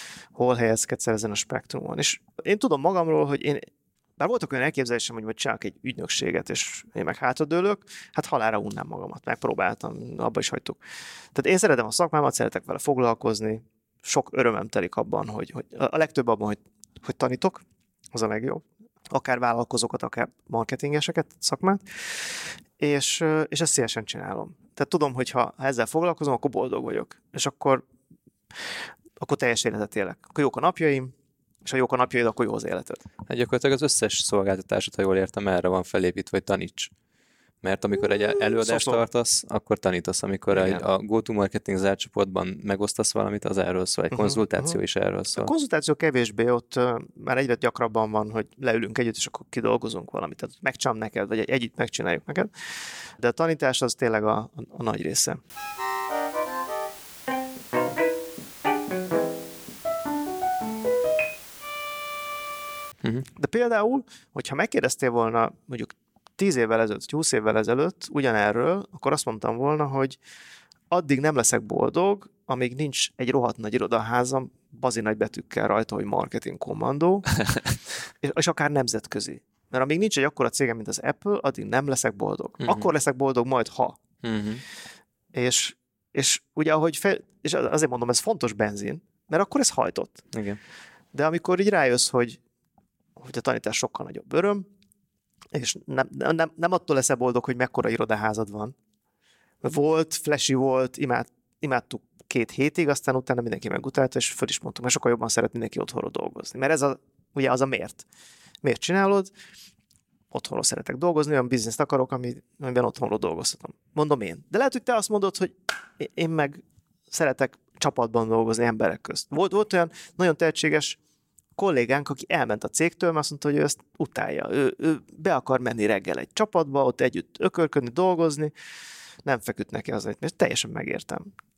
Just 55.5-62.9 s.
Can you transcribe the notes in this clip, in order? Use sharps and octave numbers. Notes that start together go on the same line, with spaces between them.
G#5 E6
G4 A#5 C6 E6
D4 A#4 D#5 F#5 G5
D#4 F4 B4 D5
C4 F4 C5 A5
G4 A4 D#5
C4 G5
B2 D#4 C5 F5
D#4 E4 B4
D4 G4 G#4 D5 F#5 G5
F#3
E3 G#3 C4
E5
D4
F#4
F#5
A3
B4
D#5
D#7
D5